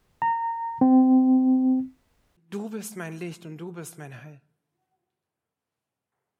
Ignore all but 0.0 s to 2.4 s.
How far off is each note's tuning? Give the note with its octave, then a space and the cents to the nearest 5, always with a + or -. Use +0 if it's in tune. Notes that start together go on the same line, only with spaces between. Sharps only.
A#5 -20
C4 -20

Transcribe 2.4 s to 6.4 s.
Du bist mein Licht und du bist mein Heil.